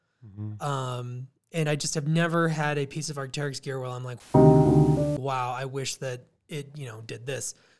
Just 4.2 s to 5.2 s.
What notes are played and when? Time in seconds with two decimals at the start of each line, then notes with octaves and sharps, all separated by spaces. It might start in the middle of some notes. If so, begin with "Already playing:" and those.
4.34 D2 C3 D#3 D#4
4.65 D2 C3 D#3
4.97 D3 D4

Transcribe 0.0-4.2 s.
Mm-hmm. Um, and I just have never had a piece of Arc'teryx gear where I'm like,